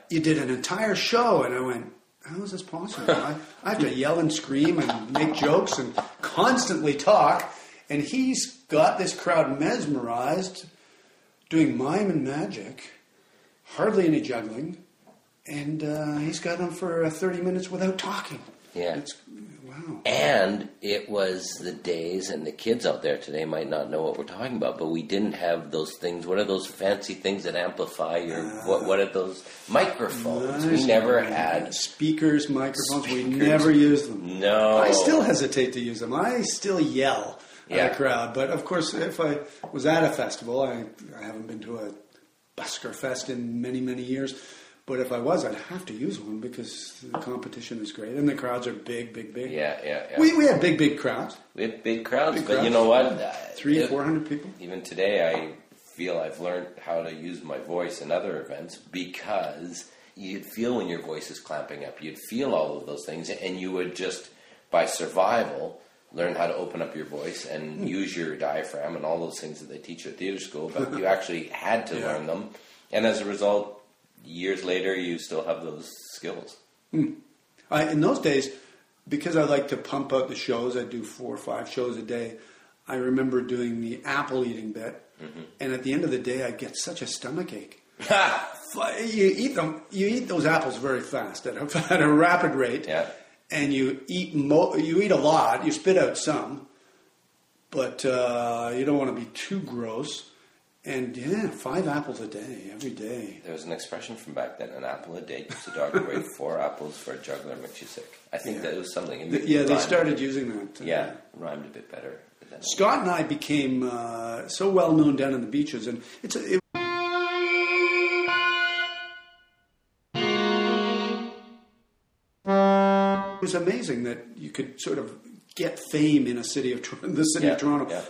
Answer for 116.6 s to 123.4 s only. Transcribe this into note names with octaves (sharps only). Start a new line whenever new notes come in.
F4
D7 D#7
F5 C6 F#6
G#3 A#3 F4 F#4
G3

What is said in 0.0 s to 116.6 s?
You did an entire show, and I went, "How is this possible? I, I have to yell and scream and make jokes and constantly talk." And he's got this crowd mesmerized, doing mime and magic, hardly any juggling, and uh, he's got them for uh, thirty minutes without talking. Yeah. It's wow. And it was the days, and the kids out there today might not know what we're talking about, but we didn't have those things. What are those fancy things that amplify your? what What are those microphones? we Nice. never had. speakers, microphones. We never used them. No, I still hesitate to use them. I still yell Yeah. crowd. But of course, if I was at a festival, I, I haven't been to a busker fest in many, many years. But if I was, I'd have to use one because the competition is great and the crowds are big, big, big. Yeah, yeah, yeah. We, we had big, big crowds. We had big crowds, Big but you know what? Uh, Three, it- four hundred people. Even today, I feel I've learned how to use my voice in other events because you'd feel when your voice is clamping up. You'd feel all of those things, and you would just, by survival, learn how to open up your voice and Hmm. use your diaphragm and all those things that they teach you at theater school. But you actually had to Yeah. learn them, and as a result, years later, you still have those skills. I, in those days, because I like to pump out the shows, I do four or five shows a day. I remember doing the apple eating bit, Mm-hmm. and at the end of the day, I'd get such a stomach ache. You eat them. You eat those apples very fast at a, at a rapid rate, Yeah. And you eat mo- you eat a lot. You spit out some, but uh, you don't want to be too gross. And yeah, five apples a day, every day. There was an expression from back then: "An apple a day keeps a dog away. Four apples for a juggler makes you sick." I think Yeah. that was something. it Th- Yeah, they started using that. uh, Yeah, rhymed a bit better. Scott and I became uh, so well known down in the beaches, and it's it